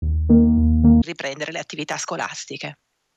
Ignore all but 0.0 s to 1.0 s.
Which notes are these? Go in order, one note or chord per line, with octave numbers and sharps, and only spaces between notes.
D#2
D#3 A#3
D#2
D#3 A#3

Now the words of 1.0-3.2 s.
riprendere le attività scolastiche?